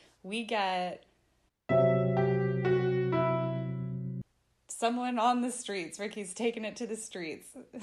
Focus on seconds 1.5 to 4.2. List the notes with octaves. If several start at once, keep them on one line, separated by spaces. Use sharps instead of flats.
C3 F#3 C4 E5
G4
F#4
E4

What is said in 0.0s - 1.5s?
we get